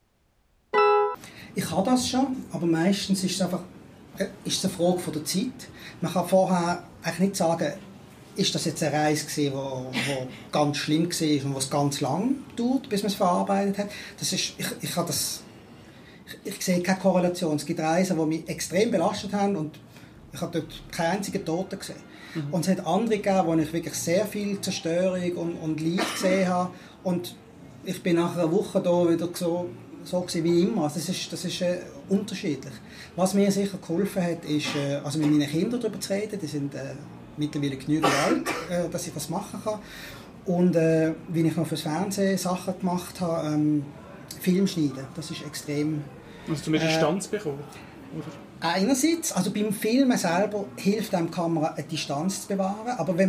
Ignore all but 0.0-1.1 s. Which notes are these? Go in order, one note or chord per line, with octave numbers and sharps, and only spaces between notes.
G#4 B4 E6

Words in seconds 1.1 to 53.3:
Ich habe das schon, aber meistens ist es einfach äh, ist es eine Frage von der Zeit. Man kann vorher eigentlich nicht sagen, ist das jetzt eine Reise gewesen, wo, wo ganz schlimm war und was ganz lang dauert, bis man es verarbeitet hat. Das ist, ich, ich habe das, ich, ich sehe keine Korrelation. Es gibt Reisen, die mich extrem belastet haben und ich habe dort keinen einzigen Toten gesehen. Mhm. Und es hat andere gegeben, wo ich wirklich sehr viel Zerstörung und, und Leid gesehen habe und ich bin nach einer Woche da wieder so, so wie immer. Also das ist, das ist äh, unterschiedlich. Was mir sicher geholfen hat, ist, äh, also mit meinen Kindern darüber zu reden. Die sind äh, mittlerweile genügend alt, äh, dass ich das machen kann. Und äh, wie ich noch fürs Fernsehen Sachen gemacht habe, ähm, Film schneiden, das ist extrem... Hast du eine Distanz bekommen? Oder? Einerseits, also beim Filmen selber hilft einem die Kamera eine Distanz zu bewahren, aber wenn